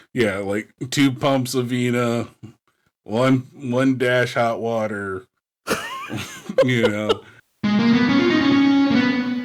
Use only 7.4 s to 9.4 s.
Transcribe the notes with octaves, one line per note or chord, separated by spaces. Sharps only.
G#3
A#3
B3
C#4
F4
D#4
C#4
C#4
A#3
B3